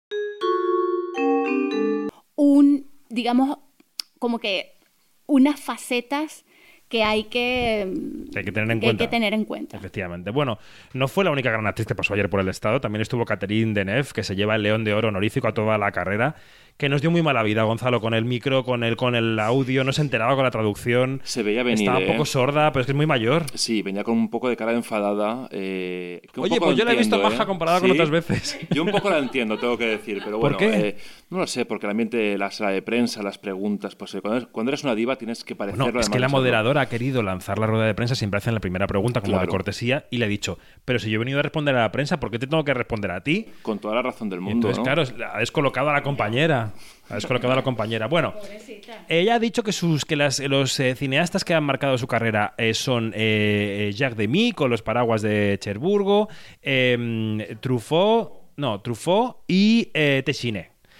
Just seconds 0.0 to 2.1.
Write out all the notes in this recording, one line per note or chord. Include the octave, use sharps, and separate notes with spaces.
G#4
F4 F#4 A4 C#6
C#4 A#4 G5
C4 D4 G4
G#3 D4 A4